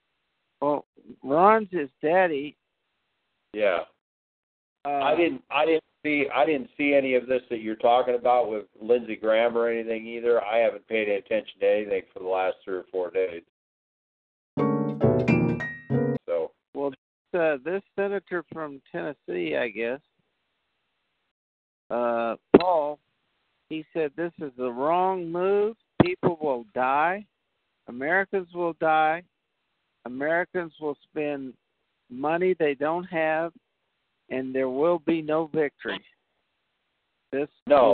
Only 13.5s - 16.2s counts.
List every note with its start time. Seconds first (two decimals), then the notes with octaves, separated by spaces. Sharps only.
14.57 D3 G#3 A3 C#4 A#4 C#6
15.01 D#2 B2 B3 A4 C#5 E5
15.28 E1 F2 D#3 A#3 D7 E7
15.60 A#6
15.90 C#3 A#3 B3 A#4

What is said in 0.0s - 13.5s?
Well, Ron's his daddy. Yeah. Uh, I didn't I didn't see I didn't see any of this that you're talking about with Lindsey Graham or anything either. I haven't paid any attention to anything for the last three or four days.